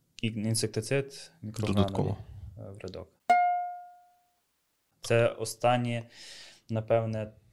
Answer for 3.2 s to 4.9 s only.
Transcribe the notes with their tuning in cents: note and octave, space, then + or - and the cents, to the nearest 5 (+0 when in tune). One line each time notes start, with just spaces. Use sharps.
F5 +35